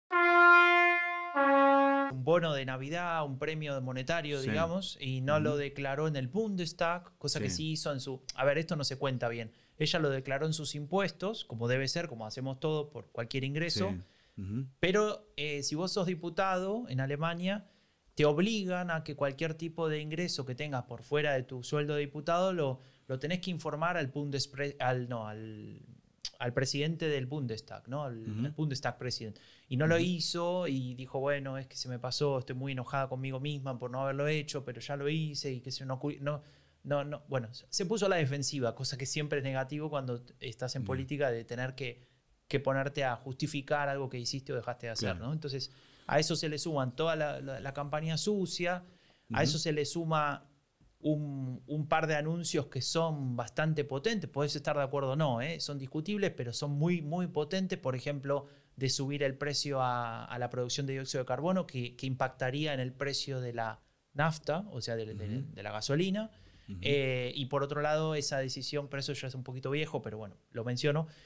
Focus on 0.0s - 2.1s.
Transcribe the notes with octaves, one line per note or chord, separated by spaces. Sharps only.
F4
C#4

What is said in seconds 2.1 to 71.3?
Un bono de Navidad, un premio monetario, digamos, y no lo declaró en el Bundestag, cosa que sí. hizo en su... A ver, esto no se cuenta bien. Ella lo declaró en sus impuestos, como debe ser, como hacemos todo por cualquier ingreso, pero eh, si vos sos diputado en Alemania, te obligan a que cualquier tipo de ingreso que tengas por fuera de tu sueldo de diputado lo, lo tenés que informar al Bundespre al, no, al al presidente del Bundestag, ¿no? Al, Bundestag president. Y no lo hizo y dijo, bueno, es que se me pasó, estoy muy enojada conmigo misma por no haberlo hecho, pero ya lo hice y que se no, no, no, no. Bueno, se puso a la defensiva, cosa que siempre es negativo cuando estás en política de tener que, que, ponerte a justificar algo que hiciste o dejaste de hacer, ¿no? Entonces, a eso se le suman toda la, campaña sucia, a eso se le suma un, par de anuncios que son bastante potentes, podés estar de acuerdo o no, ¿eh? son discutibles, pero son muy, muy potentes, por ejemplo, de subir el precio a, la producción de dióxido de carbono, que, impactaría en el precio de la nafta, o sea, de, la gasolina. Eh, y por otro lado, esa decisión, pero eso ya es un poquito viejo, pero bueno, lo menciono,